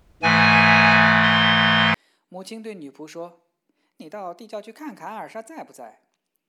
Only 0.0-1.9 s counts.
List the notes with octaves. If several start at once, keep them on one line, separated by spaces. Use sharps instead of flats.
G#2 E3 A3 G#5
C6